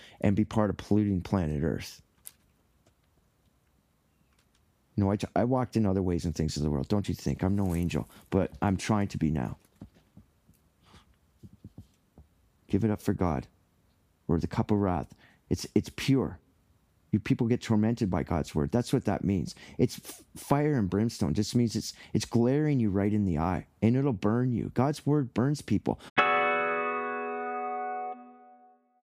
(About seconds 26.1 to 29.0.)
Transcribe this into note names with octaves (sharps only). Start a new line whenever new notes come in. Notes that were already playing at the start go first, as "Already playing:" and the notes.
B3 F#4 G#4 D5 E6